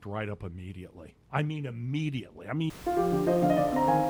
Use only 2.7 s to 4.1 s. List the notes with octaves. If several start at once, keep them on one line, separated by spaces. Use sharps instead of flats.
F4
F3 G4
D3 G4
F3 C5 D#5
D3 F5
D#5
D3 D5 F5
C4 A#5
D#3 F5 G#5